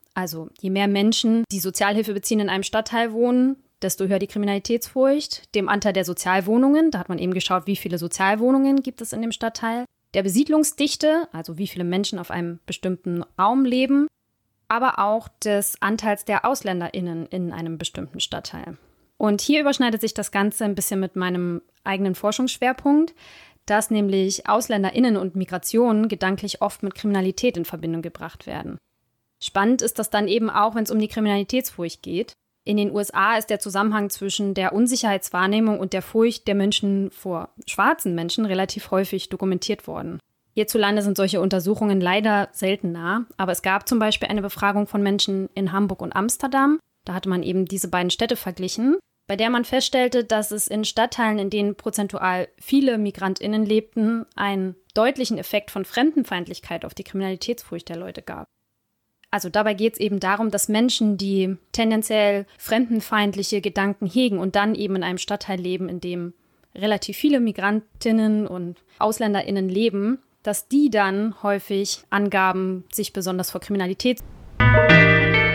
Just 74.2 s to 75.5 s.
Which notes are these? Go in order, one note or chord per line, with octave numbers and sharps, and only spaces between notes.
B1 A2 B3
A#4 D#5
E3 D4 G4 E5
A4